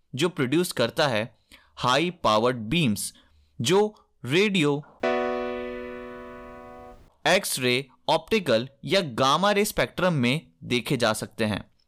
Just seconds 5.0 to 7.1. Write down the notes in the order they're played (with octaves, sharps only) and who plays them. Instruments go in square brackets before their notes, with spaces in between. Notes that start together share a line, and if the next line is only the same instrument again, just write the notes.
[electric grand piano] B3 F#4 D5 E5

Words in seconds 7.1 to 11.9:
एक्सरे ऑप्टिकल या गामा रे स्पेक्ट्रम में देखे जा सकते हैं।